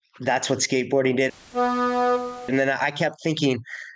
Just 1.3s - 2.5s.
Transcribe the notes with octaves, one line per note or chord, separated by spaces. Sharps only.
B3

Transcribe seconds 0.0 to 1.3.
that's what skateboarding did.